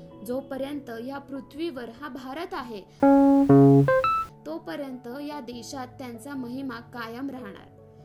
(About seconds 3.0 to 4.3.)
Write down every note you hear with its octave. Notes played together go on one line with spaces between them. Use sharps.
C#4
C#3
C5
E6